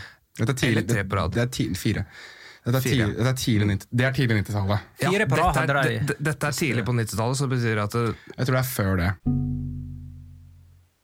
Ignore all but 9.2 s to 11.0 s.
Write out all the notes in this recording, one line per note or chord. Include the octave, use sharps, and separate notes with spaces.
F1 C#3 B3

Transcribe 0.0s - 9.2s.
Dette er tidlig, Eller tre på rad. Det, det er tidlig, fire. Dette er tidlig, dette er tidlig, 90 det er tidlig 90-tallet. Ja, dette, det- dette er tidlig på 90-tallet, så det betyr at det, Jeg tror det er før det.